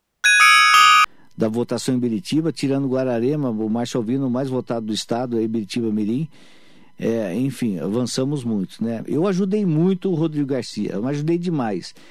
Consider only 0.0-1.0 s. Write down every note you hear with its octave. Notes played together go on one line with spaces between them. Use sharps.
F#6 G#6 D#7
D#6 E6 C#7 D7
D6 D#6 F7 G7